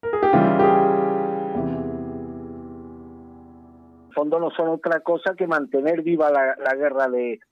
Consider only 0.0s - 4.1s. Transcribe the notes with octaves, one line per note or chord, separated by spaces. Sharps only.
A#4
G#4
G4
C#3 E3 G3 F4
G4
G#4
E2 C3 E3